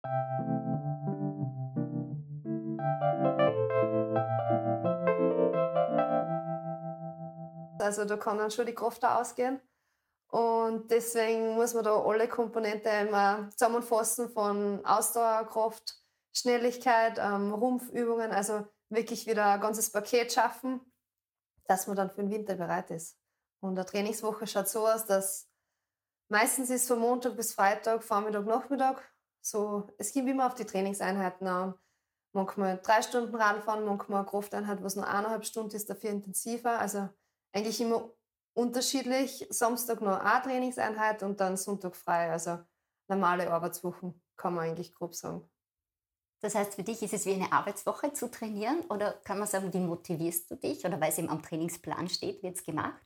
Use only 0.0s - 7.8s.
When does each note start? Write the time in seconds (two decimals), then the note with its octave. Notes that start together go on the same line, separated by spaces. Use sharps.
0.04 C3 E5 G5
0.39 E3 A3 C4
0.73 D3
1.07 G3
1.12 D4
1.42 C3
1.76 E3 A#3 D4
2.10 D3
2.45 A3 E4
2.79 D3 E5 G5
3.01 D5 F5
3.13 G3 C4 E4
3.25 C5 E5
3.39 D5
3.47 A#2 A4 C5
3.70 C5 E5
3.82 A3 E4
4.16 A#2 E5 G5
4.39 D5 F5
4.50 G3 A#3 E4
4.84 F3 C5 E5
5.07 A4 C5
5.19 C4 E4
5.30 A#4 D5
5.53 E3 C5 E5
5.76 D5 F5
5.88 A#3 D4
5.98 E5 G5
6.22 E3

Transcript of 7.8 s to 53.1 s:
Also da kann dann schon die Kraft da ausgehen. Und deswegen muss man da alle Komponenten immer zusammenfassen von Ausdauer, Kraft, Schnelligkeit, ähm, Rumpfübungen, also wirklich wieder ein ganzes Paket schaffen, dass man dann für den Winter bereit ist. Und eine Trainingswoche schaut so aus, dass meistens ist von Montag bis Freitag, Vormittag, Nachmittag. So, es gibt immer auf die Trainingseinheiten an. Manchmal drei Stunden Radfahren, manchmal eine Krafteinheit, was nur eineinhalb Stunden ist, dafür intensiver. Also eigentlich immer unterschiedlich. Samstag noch eine Trainingseinheit und dann Sonntag frei. Also normale Arbeitswochen, kann man eigentlich grob sagen. Das heißt, für dich ist es wie eine Arbeitswoche zu trainieren oder kann man sagen, wie motivierst du dich oder weil es eben am Trainingsplan steht, wird es gemacht?